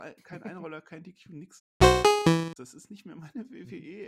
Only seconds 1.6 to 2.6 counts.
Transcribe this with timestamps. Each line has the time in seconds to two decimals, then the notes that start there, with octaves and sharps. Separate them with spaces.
1.81 B1 F#4 C5
2.05 G#4
2.26 E3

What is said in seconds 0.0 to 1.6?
Kein, kein Einroller, kein DQ, nix.